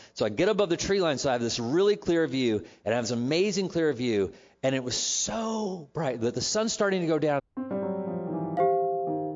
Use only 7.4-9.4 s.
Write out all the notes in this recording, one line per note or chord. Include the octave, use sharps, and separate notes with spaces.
C4
G3
F#3
F3
D#3
E3
G4 C5 F5
D#3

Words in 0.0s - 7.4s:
So I get above the tree line. So I have this really clear view and I have this amazing clear view and it was so bright that the sun's starting to go down.